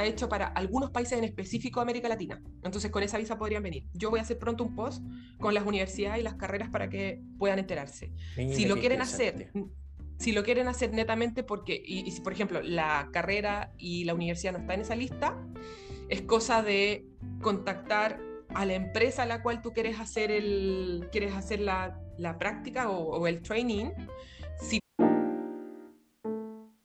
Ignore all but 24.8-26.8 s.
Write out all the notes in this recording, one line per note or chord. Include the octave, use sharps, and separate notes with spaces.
F3 A#3 D4 D#4 G4
A3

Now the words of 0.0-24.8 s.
hecho para algunos países en específico de América Latina. Entonces con esa visa podrían venir. Yo voy a hacer pronto un post con las universidades y las carreras para que puedan enterarse. si lo quieren hacer, si lo quieren hacer netamente porque, y, si por ejemplo la carrera y la universidad no está en esa lista, es cosa de contactar a la empresa a la cual tú quieres hacer, el, quieres hacer la, la práctica o, o el training si